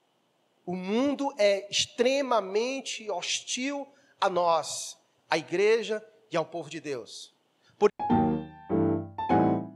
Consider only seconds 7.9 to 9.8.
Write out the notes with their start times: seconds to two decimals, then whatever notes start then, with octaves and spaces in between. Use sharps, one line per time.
7.99 G#5
8.09 D#2 D#3 F#3 A#3 G5 A5
8.69 G2 E3 A3
9.18 A5
9.29 A2 E3 G3 C4 D#4 F#5 G#5